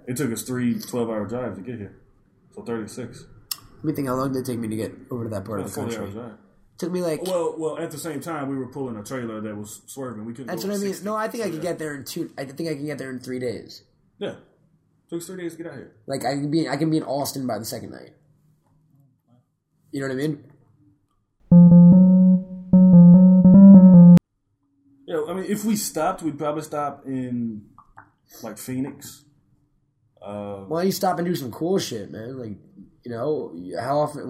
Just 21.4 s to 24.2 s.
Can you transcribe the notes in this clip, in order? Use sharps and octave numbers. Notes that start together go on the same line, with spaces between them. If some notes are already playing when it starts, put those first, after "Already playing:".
F3
F3
F#3
F#3
F3
F#3
F#3
G3
F#3
F3